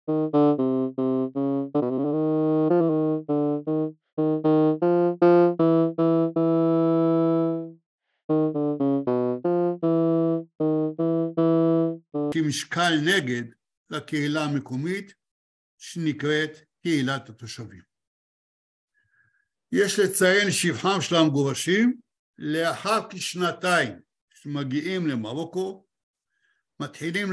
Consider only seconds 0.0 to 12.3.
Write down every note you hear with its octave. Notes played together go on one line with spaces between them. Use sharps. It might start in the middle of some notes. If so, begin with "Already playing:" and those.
D#3
D3
C3
C3
C#3
D3
B2
C3
C#3
D3
D#3
F3
E3
D#3
D3
D#3
D#3
D#3
F3
F3
E3
E3
E3
D#3
D3
C#3
B2
F3
E3
D#3
E3
E3
D3